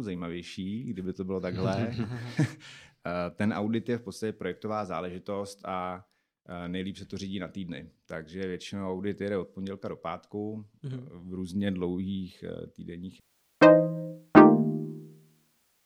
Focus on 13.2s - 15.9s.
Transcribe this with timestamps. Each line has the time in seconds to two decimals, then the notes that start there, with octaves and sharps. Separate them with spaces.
13.61 E3 D#4 C5 D#5
14.35 D#3 A3 A#3 D#4 F4 G4